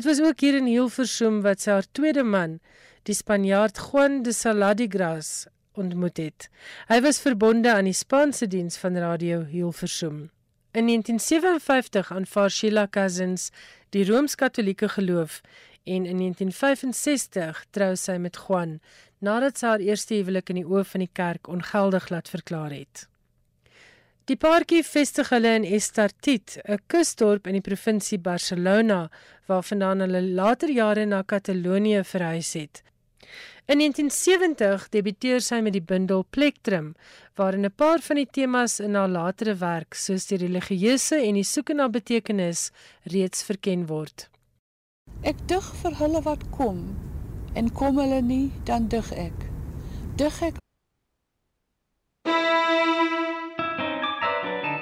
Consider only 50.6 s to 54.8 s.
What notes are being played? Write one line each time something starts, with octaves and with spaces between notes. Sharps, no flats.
E4
E4
C4 C#4 D#4
G#5 D6
B4 C5 D5 E5 A#5
F#3 D4 B4
D3 D#4 A5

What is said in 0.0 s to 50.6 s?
was ook hier in Hilversum wat sy haar tweede man, die Spanjaard Juan de Saladigras, ontmoet het. Hy was verbonde aan die Spaanse diens van Radio Hilversum. In 1957 aanvaar Sheila Cousins die Rooms-Katolieke geloof en in 1965 trou sy met Juan nadat sy haar eerste huwelik in die oë van die kerk ongeldig laat verklaar het. Die paartjie vestig hulle in Estartit, 'n kusdorp in die provinsie Barcelona, waarvandaan hulle later jare na Katalonië verhuis het. In 1970 debuteer sy met die bundel Plektrum, waarin 'n paar van die temas in haar latere werk, soos die religieuse en die soeke na betekenis, reeds verken word. Ek dig vir hulle wat kom en kom hulle nie, dan dig ek. Dig ek